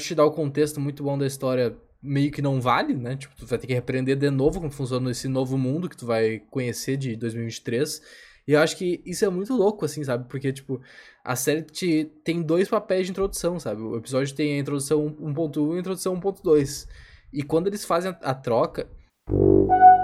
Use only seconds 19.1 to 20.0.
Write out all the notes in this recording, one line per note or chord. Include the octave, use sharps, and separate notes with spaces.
G1
F#5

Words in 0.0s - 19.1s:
de te dar o contexto muito bom da história, meio que não vale, né? Tipo, tu vai ter que repreender de novo como funciona esse novo mundo que tu vai conhecer de 2023. E eu acho que isso é muito louco, assim, sabe? Porque, tipo, a série te, tem dois papéis de introdução, sabe? O episódio tem a introdução 1.1 e a introdução 1.2. E quando eles fazem a, a troca,